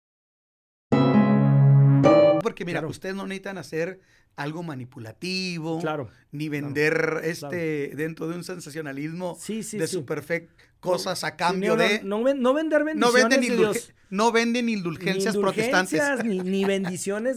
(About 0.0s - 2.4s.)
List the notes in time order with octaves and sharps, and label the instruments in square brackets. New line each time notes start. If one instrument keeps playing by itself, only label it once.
[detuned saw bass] C#3 [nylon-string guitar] B3 C4 F#4 [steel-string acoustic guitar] E5
[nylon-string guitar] G#3
[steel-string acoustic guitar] D#3 D5 [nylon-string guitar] E3 E5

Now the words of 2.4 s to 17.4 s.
porque, mira, ustedes no necesitan hacer algo manipulativo, claro, ni vender este dentro de un sensacionalismo de super cosas a cambio de no, vender bendiciones no venden, de Dios. no venden indulgencias, protestantes. ni, ni bendiciones